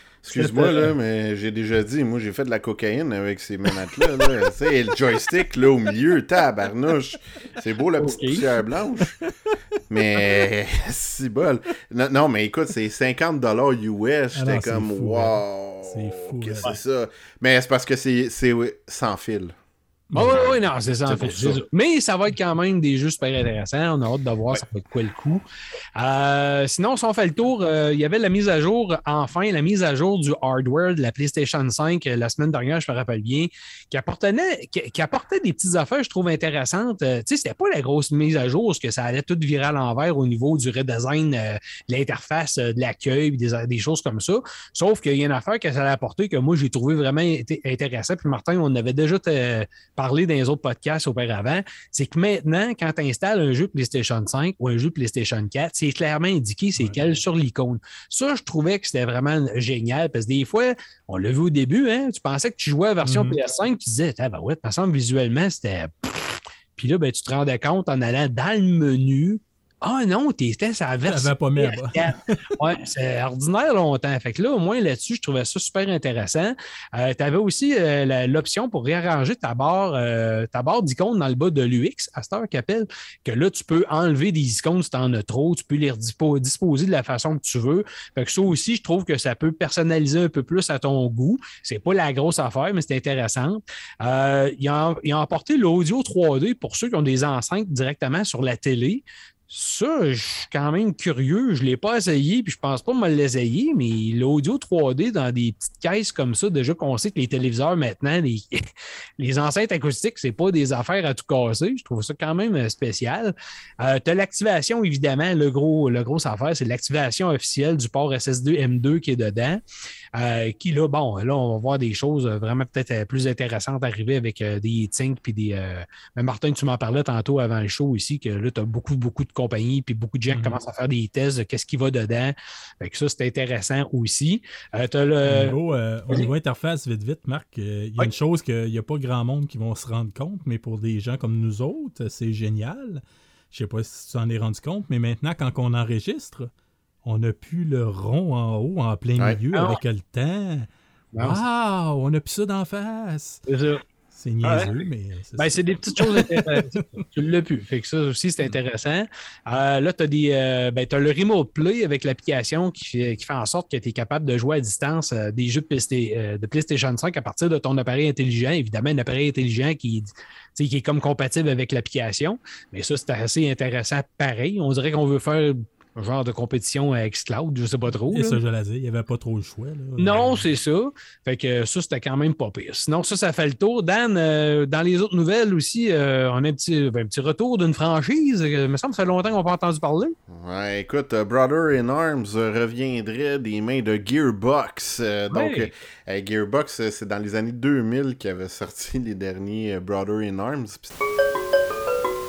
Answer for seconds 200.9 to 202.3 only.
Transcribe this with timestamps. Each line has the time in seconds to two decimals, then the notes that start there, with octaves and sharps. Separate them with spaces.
201.01 G#4
201.19 C#5
201.35 F#4
201.53 C#5
201.70 A4
201.87 B4
202.05 F#4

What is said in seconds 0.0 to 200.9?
Excuse-moi, là, mais j'ai déjà dit, moi, j'ai fait de la cocaïne avec ces manettes-là. là. Tu sais, le joystick, là, au milieu, tabarnouche. C'est beau, la petite poussière blanche. Mais, c'est bol. Non, non, mais écoute, c'est 50$ US. Ah J'étais c'est comme, fou, wow. C'est fou, Qu'est-ce que ouais. c'est ça? Mais c'est parce que c'est sans fil. Ah oui, oui, non, c'est ça. en fait, ça. Mais ça va être quand même des jeux super intéressants. On a hâte de voir ça va être quoi le coup. Euh, sinon, si on fait le tour, euh, il y avait la mise à jour, enfin, la mise à jour du hardware de la PlayStation 5 euh, la semaine dernière, je me rappelle bien, qui apportait, qui, qui apportait des petites affaires, je trouve intéressantes. Euh, tu sais, c'était pas la grosse mise à jour, parce que ça allait tout virer à l'envers au niveau du redesign, de l'interface, de l'accueil, des, des choses comme ça. Sauf qu'il y a une affaire que ça allait apporter que moi, j'ai trouvé vraiment intéressant. Puis Martin, on avait déjà euh, parlé dans les autres podcasts auparavant, c'est que maintenant, quand tu installes un jeu PlayStation 5 ou un jeu PlayStation 4, c'est clairement indiqué c'est Ouais. quel sur l'icône. Ça, je trouvais que c'était vraiment génial parce que des fois, on l'a vu au début, hein, tu pensais que tu jouais à la version Mhm. PS5, tu disais, ah ben ouais, de toute façon, visuellement, c'était. Puis là, ben, tu te rendais compte en allant dans le menu, Ah non, t'étais ça version. pas mis ouais, c'est ordinaire longtemps. Fait que là, au moins là-dessus, je trouvais ça super intéressant. Euh, tu avais aussi euh, l'option pour réarranger ta barre, euh, ta barre d'icônes dans le bas de l'UX, à cette heure qu'appelle, que là, tu peux enlever des icônes si tu en as trop, tu peux les disposer de la façon que tu veux. Fait que ça aussi, je trouve que ça peut personnaliser un peu plus à ton goût. C'est pas la grosse affaire, mais c'est intéressant. Euh, il, a, il a apporté l'audio 3D pour ceux qui ont des enceintes directement sur la télé. Ça, je suis quand même curieux. Je ne l'ai pas essayé, puis je pense pas me l'essayer, mais l'audio 3D dans des petites caisses comme ça, déjà qu'on sait que les téléviseurs maintenant, les, les enceintes acoustiques, c'est pas des affaires à tout casser. Je trouve ça quand même spécial. Euh, tu as l'activation, évidemment, le gros, le gros affaire, c'est l'activation officielle du port SSD M2 qui est dedans. Euh, qui là, bon, là, on va voir des choses vraiment peut-être plus intéressantes arriver avec euh, des Think puis des. mais Martin, tu m'en parlais tantôt avant le show ici, que là, tu as beaucoup, beaucoup de compagnie, puis beaucoup de gens mhm. commencent à faire des tests de qu'est-ce qui va dedans. Fait ça, c'est intéressant aussi. Euh, le... Euh, au, niveau, interface, vite, vite, Marc, euh, il y a une chose qu'il n'y a pas grand monde qui vont se rendre compte, mais pour des gens comme nous autres, c'est génial. Je sais pas si tu en es rendu compte, mais maintenant, quand on enregistre, on n'a plus le rond en haut, en plein milieu, ah avec le temps. Wow, on a plus ça d'en face. C'est niaiseux, mais. C'est ben, c'est des petites choses intéressantes. tu l'as pu. Fait que ça aussi, c'est intéressant. Euh, là, tu as, des, euh, ben, as le Remote Play avec l'application qui fait, qui fait en sorte que tu es capable de jouer à distance euh, des jeux de, PlayStation 5 à partir de ton appareil intelligent. Évidemment, un appareil intelligent qui, qui est comme compatible avec l'application. Mais ça, c'est assez intéressant pareil. On dirait qu'on veut faire un genre de compétition avec Cloud, je sais pas trop. Et ça, je l'ai dit, il n'y avait pas trop le choix. Non, c'est ça. Fait que ça, c'était quand même pas pire. Sinon, ça, ça fait le tour. Dan, euh, dans les autres nouvelles aussi, euh, on a un petit, ben, un petit retour d'une franchise. Il me semble que ça fait longtemps qu'on n'a pas entendu parler. Ouais, écoute, euh, Brother in Arms reviendrait des mains de Gearbox. Donc, Gearbox, c'est dans les années 2000 qu'il avait sorti les derniers Brother in Arms, puis